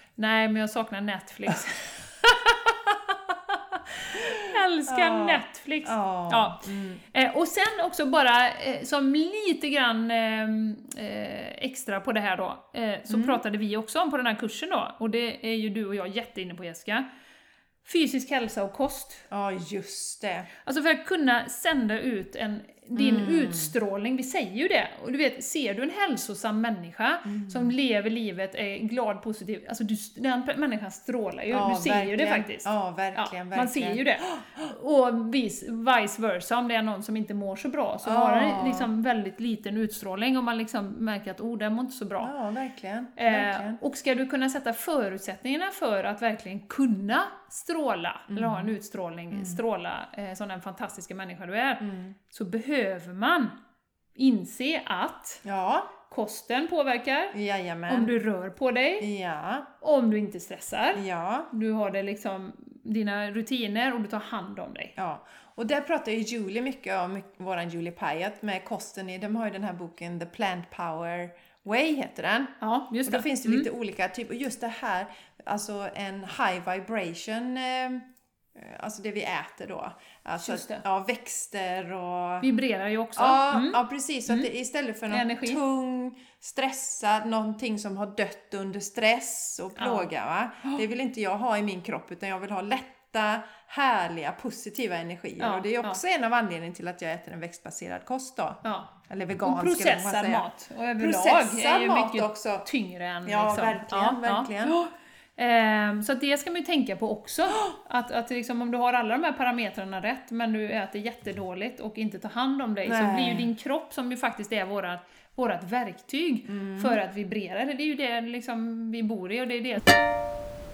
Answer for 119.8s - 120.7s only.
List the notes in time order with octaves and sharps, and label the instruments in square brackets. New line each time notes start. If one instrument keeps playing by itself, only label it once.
[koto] D5 F5 A#5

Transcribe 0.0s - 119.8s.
Nej, men jag saknar Netflix. Älskar Ja. Netflix! Ja. Ja. Eh, och sen också bara eh, som lite grann eh, extra på det här då, så pratade vi också om på den här kursen då, och det är ju du och jag jätteinne på Jessica. Fysisk hälsa och kost. Ja, just det. Alltså för att kunna sända ut en, din Mm. utstrålning, vi säger ju det. Och du vet, ser du en hälsosam människa Mm. som lever livet, är glad, positiv, alltså du, den människan strålar ju, Ja, du ser ju det verkligen. faktiskt. Ja, verkligen, Man ser verkligen. ju det. Och vice, versa, om det är någon som inte mår så bra, så Ja. har den liksom väldigt liten utstrålning och man liksom märker att oh, den mår inte så bra. Ja, verkligen. Eh, verkligen. och ska du kunna sätta förutsättningarna för att verkligen kunna stråla, eller ha Mm. en utstrålning, stråla eh, som den fantastiska människa du är, Mm. så behöver man inse att Ja, kosten påverkar, jajamän. om du rör på dig, Ja, om du inte stressar, ja. du har det liksom, dina rutiner och du tar hand om dig. Ja, och där pratar ju Julie mycket om, våran Julie Pyatt med kosten de har ju den här boken The Plant Power Way heter den. Ja, just Och då finns det lite olika typer, och just det här, alltså en high vibration, eh, alltså det vi äter då. Alltså, ja, växter och... Vibrerar ju också. Ja, Mm. ja, precis. Så att det, istället för något Energi. tung, stressad, någonting som har dött under stress och plåga. Va? Det vill inte jag ha i min kropp, utan jag vill ha lätta, härliga, positiva energier. Ja, och det är också en av anledningarna till att jag äter en växtbaserad kost då. Ja. Eller vegansk processad mat. Och överlag Processad är ju mat mycket också. tyngre än Ja, liksom. verkligen, verkligen. Ehm, så att det ska man ju tänka på också. Att, att liksom, om du har alla de här parametrarna rätt, men du äter jättedåligt och inte tar hand om dig, så Nej. blir ju din kropp, som ju faktiskt är våra, vårat verktyg Mm. för att vibrera, det är ju det liksom vi bor i och det är det